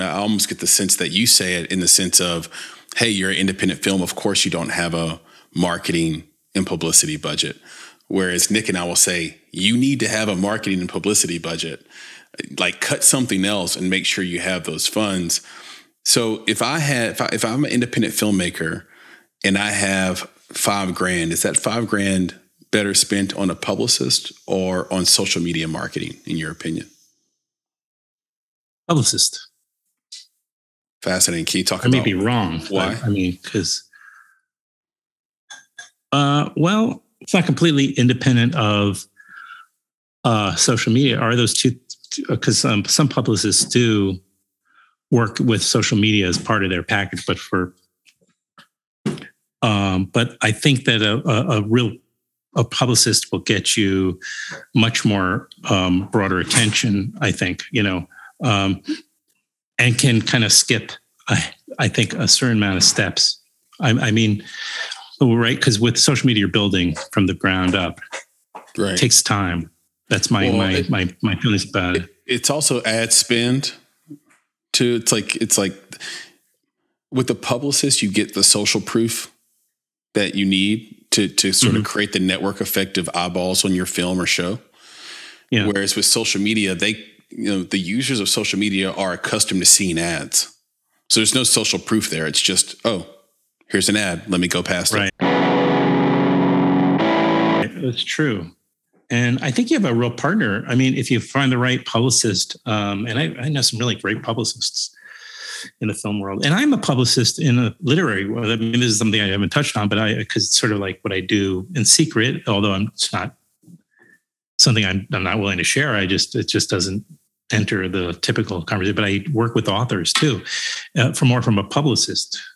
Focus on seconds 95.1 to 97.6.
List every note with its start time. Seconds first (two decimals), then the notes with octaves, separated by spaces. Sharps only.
95.22 F#2 C#3 E3 B3
96.99 A2 E3 G3 C#4 E4